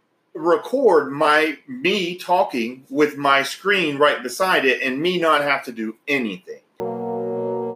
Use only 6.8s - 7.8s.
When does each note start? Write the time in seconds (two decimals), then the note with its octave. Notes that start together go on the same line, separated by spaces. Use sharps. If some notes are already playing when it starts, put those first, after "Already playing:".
Already playing: B2 F#3 A#3
7.32 B2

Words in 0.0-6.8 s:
record my me talking with my screen right beside it and me not have to do anything